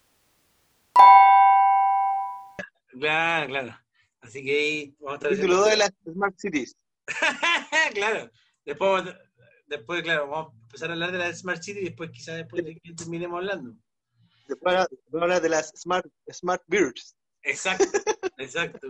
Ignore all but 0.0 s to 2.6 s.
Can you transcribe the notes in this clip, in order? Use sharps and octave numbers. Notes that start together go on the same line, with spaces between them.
G5 B5